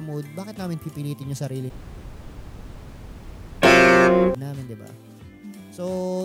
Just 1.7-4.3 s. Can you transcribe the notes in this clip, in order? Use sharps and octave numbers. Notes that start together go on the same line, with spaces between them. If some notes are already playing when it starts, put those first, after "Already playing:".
C3 F#3 C4 F4 A#4 C#5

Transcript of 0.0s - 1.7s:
mood, bakit namin pipilitin yung sarili